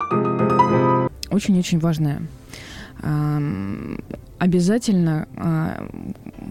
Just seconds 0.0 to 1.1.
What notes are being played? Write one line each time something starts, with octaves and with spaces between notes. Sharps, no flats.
D6
C3 F3 G#3 D#6
D#6
C3 F3 G#3 D#6
D#6
B5
C3 F3 G#3